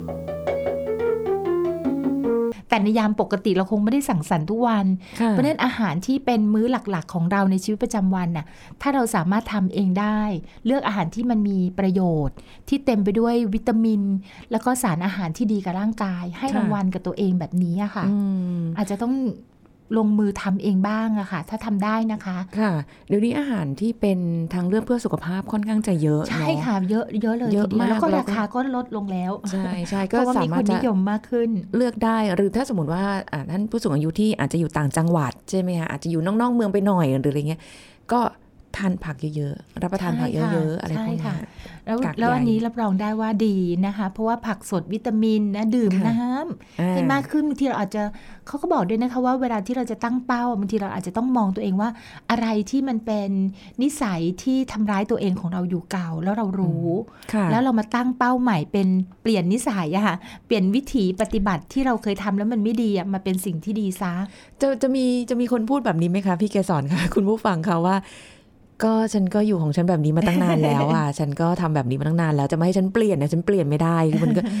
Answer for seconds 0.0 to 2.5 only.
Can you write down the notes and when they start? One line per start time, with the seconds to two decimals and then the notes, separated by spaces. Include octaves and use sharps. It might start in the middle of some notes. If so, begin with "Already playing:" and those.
Already playing: E2 D3
0.08 C#5
0.28 D5
0.47 C#5
0.66 C#5
0.86 A4
0.99 A#4
1.06 A4
1.26 G4
1.45 F4
1.65 E4
1.85 C#4
2.04 C#4
2.24 A#3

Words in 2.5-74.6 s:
แต่ในยามปกติเราคงไม่ได้สังสรรค์ทุกวันค่ะเพราะฉะนั้นอาหารที่เป็นมื้อหลักๆ ของเราในชีวิตประจำวันน่ะถ้าเราสามารถทำเองได้เลือกอาหารที่มันมีประโยชน์ที่เต็มไปด้วยวิตามินแล้วก็สารอาหารที่ดีกับร่างกาย ให้ค่ะรางวัลกับตัวเองแบบนี้อะค่ะอืมอาจจะต้องลงมือทำเองบ้างอะค่ะ ถ้าทำได้นะคะ ค่ะเดี๋ยวนี้อาหารที่เป็นทางเลือกเพื่อสุขภาพค่อนข้างจะเยอะใช่เนาะค่ะ เยอะเยอะเลยเยอะทีเดียวมากแล้วก็แล้วราก็คาก็ลดลงแล้ว ใช่ใช่เพก็ราะว่าสามีมาครถนจะนิยมมากขึ้น เลือกได้หรือถ้าสมมติว่าอ่าท่านผู้สูงอายุที่อาจจะอยู่ต่างจังหวัดใช่ไหมคะอาจจะอยู่นอกๆเมืองไปหน่อยหรืออะไรเงี้ยก็ทานผักเยอะๆ รับประทานผักเยใช่อะค่ะๆ อะไรพวกใช่นี้ค่ะแล้วกากใยแล้วอันนี้รับรองได้ว่าดีนะคะ เพราะว่าผักสดวิตามินนะดื่มค่ะน้ำให้มากขึ้นบางทีเราอาจจะเขาก็บอกด้วยนะคะว่าเวลาที่เราจะตั้งเป้าบางทีเราอาจจะต้องมองตัวเองว่าอะไรที่มันเป็นนิสัยที่ทำร้ายตัวเองของเราอยู่เก่าแล้วเรารู้ค่ะแล้วเรามาตั้งเป้าใหม่เป็นเปลี่ยนนิสัยอะค่ะเปลี่ยนวิถีปฏิบัติที่เราเคยทำแล้วมันไม่ดีอะมาเป็นสิ่งที่ดีซะจะจะมีจะมีคนพูดแบบนี้ไหมคะพี่เกสรคะคุณผู้ฟังคะว่าก็ฉันก็อยู่ของฉันแบบนี้มาตั้งนานแล้วอะฉันก็ทำแบบนี้มาตั้งนานแล้วจะไม่ให้ฉันเปลี่ยนเนี่ยฉันเปลี่ยนไม่ได้คือมันก็